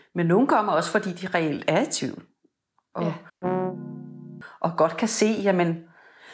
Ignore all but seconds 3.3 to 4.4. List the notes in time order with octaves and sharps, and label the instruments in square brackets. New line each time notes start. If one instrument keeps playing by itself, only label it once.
[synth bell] D3 F3 G#3 B3 F4 [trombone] F#3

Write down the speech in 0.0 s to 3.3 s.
men nogle kommer også, fordi de reelt er i tvivl. Og, ja.